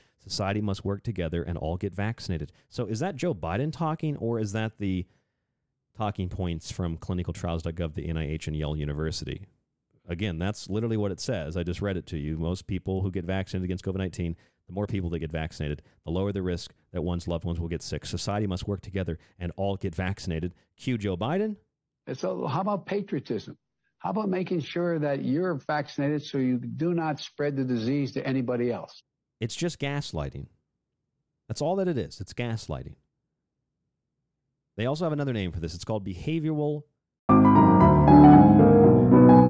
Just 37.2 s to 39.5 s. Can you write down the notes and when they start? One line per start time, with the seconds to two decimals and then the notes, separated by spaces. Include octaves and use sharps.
37.29 G#1 D6
37.45 B5
37.55 F#2 D#3 A#5
37.80 D2 B5
38.07 D3 F#3 D4 G#5
38.24 F#5
38.32 G#2 G#5
38.59 D#3 A#3 D#4
38.84 B1
39.11 B2 F#3 B3 D#4
39.29 G#5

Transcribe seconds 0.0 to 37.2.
Society must work together and all get vaccinated. So, is that Joe Biden talking, or is that the talking points from clinicaltrials.gov, the NIH, and Yale University? Again, that's literally what it says. I just read it to you. Most people who get vaccinated against COVID 19, the more people that get vaccinated, the lower the risk that one's loved ones will get sick. Society must work together and all get vaccinated. Cue Joe Biden. So, how about patriotism? How about making sure that you're vaccinated so you do not spread the disease to anybody else? It's just gaslighting. That's all that it is. It's gaslighting. They also have another name for this. It's called behavioral